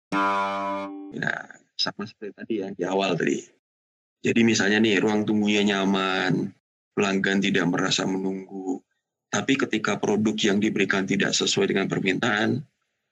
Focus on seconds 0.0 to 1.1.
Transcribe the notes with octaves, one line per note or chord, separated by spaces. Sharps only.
G2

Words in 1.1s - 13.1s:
Nah, sama seperti tadi yang di awal tadi. Jadi misalnya nih ruang tunggunya nyaman, pelanggan tidak merasa menunggu. Tapi ketika produk yang diberikan tidak sesuai dengan permintaan,